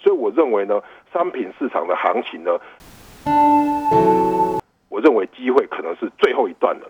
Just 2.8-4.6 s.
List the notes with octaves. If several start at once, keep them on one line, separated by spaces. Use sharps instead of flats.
D#3 D4 A5
C3 E3 F#3 A4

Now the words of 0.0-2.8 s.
所以我认为呢，商品市场的行情呢，